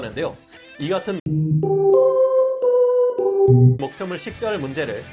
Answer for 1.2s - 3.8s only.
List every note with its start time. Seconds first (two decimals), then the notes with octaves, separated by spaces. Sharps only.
1.26 D#3
1.63 G4
1.94 C5
2.62 B4
3.18 G4
3.48 B2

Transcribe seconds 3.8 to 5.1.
목표물 식별 문제를